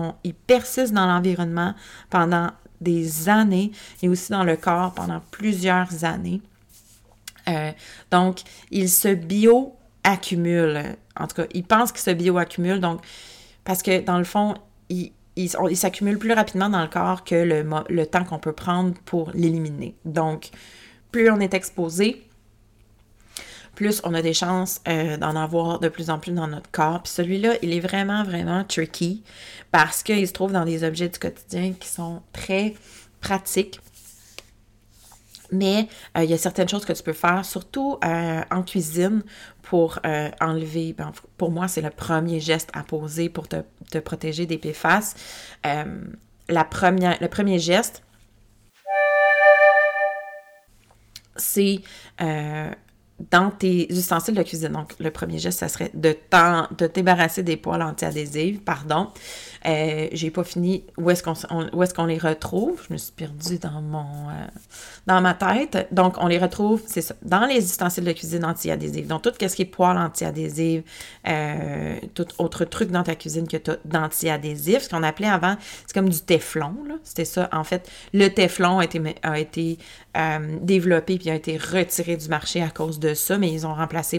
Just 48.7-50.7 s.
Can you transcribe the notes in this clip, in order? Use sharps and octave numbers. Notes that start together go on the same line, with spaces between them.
D5 G5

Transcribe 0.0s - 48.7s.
il persiste dans l'environnement pendant des années et aussi dans le corps pendant plusieurs années. Euh, donc, il se bioaccumule. En tout cas, il pense qu'il se bioaccumule. Donc, parce que dans le fond, il, il, s'accumule plus rapidement dans le corps que le, le temps qu'on peut prendre pour l'éliminer. Donc, plus on est exposé, plus on a des chances euh, d'en avoir de plus en plus dans notre corps. Puis celui-là, il est vraiment, vraiment tricky parce qu'il se trouve dans des objets du quotidien qui sont très pratiques mais euh, il y a certaines choses que tu peux faire, surtout euh, en cuisine, pour enlever, ben, pour moi, c'est le premier geste à poser pour te, protéger des PFAS. le premier geste,